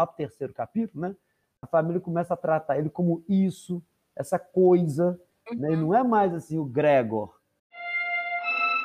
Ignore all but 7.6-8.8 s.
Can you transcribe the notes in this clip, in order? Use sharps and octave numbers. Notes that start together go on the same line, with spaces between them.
F5
E6